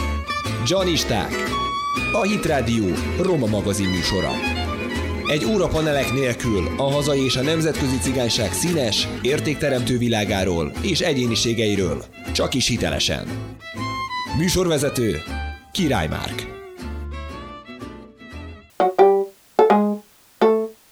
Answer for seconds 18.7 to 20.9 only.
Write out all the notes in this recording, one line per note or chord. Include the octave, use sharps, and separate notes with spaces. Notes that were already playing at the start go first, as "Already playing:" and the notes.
F#3 F#4
G3 G4
A4
G#3 G#4
A3 A4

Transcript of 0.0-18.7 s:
Janisták. A Hit Radio Roma magazin műsora. Egy órapanelek nélkül a hazai és a nemzetközi cigányság színes, értékteremtő világáról és egyéniségeiről, csak is hitelesen. Műsorvezető Király Márk.